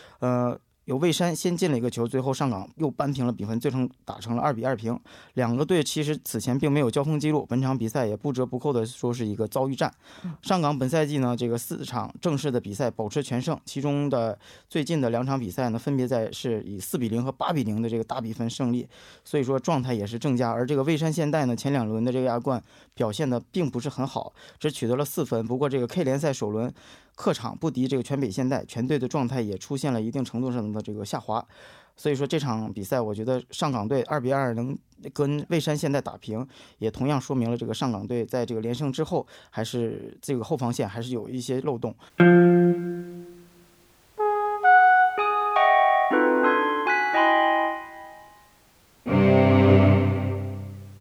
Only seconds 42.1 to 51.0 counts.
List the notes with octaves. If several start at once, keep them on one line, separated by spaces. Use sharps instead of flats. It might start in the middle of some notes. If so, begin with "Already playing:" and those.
F3
G#4
F#5
G#4 G#5 D#6
D#5 E5 F#5 G5 C#6
C4 D#4 F4 F#4 A4 B4
D4 A4 C6 G#6
F#4 G#5 F#6 B6
E4 D#5 G5 G#5 B5 C6
G2 C3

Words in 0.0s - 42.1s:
呃。有蔚山先进了一个球，最后上港又扳平了比分，最终打成了二比二平。两个队其实此前并没有交锋记录，本场比赛也不折不扣的说是一个遭遇战。上港本赛季呢，这个四场正式的比赛保持全胜，其中的最近的两场比赛呢，分别在是以四比零和八比零的这个大比分胜利，所以说状态也是正佳。而这个蔚山现代呢，前两轮的这个亚冠表现的并不是很好，只取得了四分。不过这个 K 联赛首轮。客场不敌这个全北现代，全队的状态也出现了一定程度上的这个下滑，所以说这场比赛，我觉得上港队二比二能跟蔚山现代打平，也同样说明了这个上港队在这个连胜之后，还是这个后防线还是有一些漏洞，